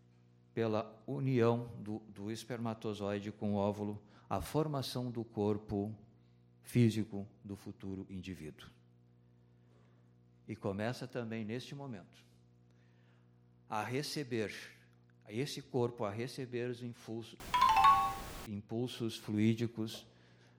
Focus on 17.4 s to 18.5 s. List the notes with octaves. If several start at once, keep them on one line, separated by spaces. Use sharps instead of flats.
B5
C6
A5
G5
C#6